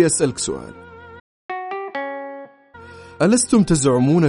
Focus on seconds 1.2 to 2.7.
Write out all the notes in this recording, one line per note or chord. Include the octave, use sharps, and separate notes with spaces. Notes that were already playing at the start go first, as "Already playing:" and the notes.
F#4
G4
C#4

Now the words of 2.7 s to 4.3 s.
ألستم تزعمون